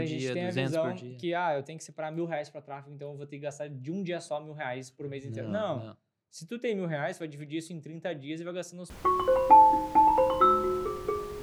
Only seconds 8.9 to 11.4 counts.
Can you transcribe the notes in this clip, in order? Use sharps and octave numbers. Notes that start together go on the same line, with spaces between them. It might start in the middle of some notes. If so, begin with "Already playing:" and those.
F#4 C#6
C6
C5
B5
D#4 A5
D#4
D#4 A5
A#5
C5 B5
C6
F#4 E6
F#4
G#4
G#4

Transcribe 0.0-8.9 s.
dia, que tem a 200 visão por dia. que, ah, eu tenho que separar mil reais para tráfego, então eu vou ter que gastar de um dia só mil reais por mês inteiro. Não, Se tu tem mil reais, vai dividir isso em 30 dias e vai gastando aos